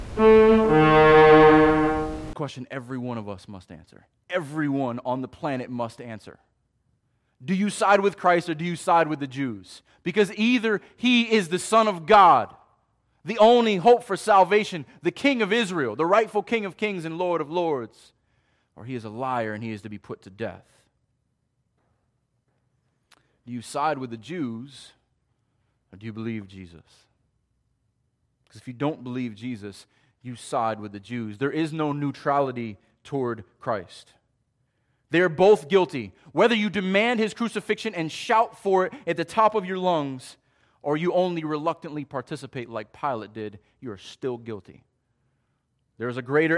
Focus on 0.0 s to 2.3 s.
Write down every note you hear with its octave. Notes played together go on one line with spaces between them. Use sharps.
A3
D#3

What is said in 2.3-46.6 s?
question every one of us must answer. Everyone on the planet must answer. Do you side with Christ or do you side with the Jews? Because either he is the Son of God, the only hope for salvation, the King of Israel, the rightful King of kings and Lord of lords, or he is a liar and he is to be put to death. Do you side with the Jews or do you believe Jesus? Because if you don't believe Jesus, you side with the Jews. There is no neutrality toward Christ. They are both guilty. Whether you demand his crucifixion and shout for it at the top of your lungs, or you only reluctantly participate like Pilate did, you are still guilty. There is a greater